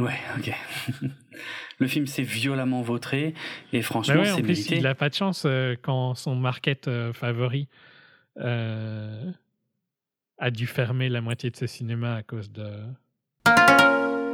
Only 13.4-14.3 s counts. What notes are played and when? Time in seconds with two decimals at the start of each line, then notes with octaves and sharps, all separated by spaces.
13.46 A#3
13.57 F4
13.68 C#4
13.79 A#4